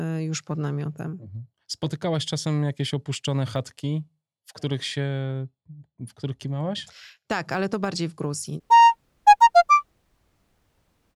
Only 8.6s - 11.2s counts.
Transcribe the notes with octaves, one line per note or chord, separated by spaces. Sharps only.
A#5
G#5
A#5
F5
D6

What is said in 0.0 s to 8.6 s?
już pod namiotem. Mhm. Spotykałaś czasem jakieś opuszczone chatki w których się, w których kimałaś? Tak, ale to bardziej w Gruzji.